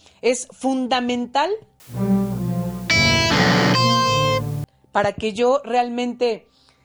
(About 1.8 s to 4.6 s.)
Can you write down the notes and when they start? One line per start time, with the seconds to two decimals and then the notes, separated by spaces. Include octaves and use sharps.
1.92 B1 G3
2.37 B1 F3
2.91 F#1 D#2 A2 E4
3.32 B1 D3 F3
3.75 B2 F3 A#3 C5
4.06 A1 D3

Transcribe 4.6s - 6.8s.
para que yo realmente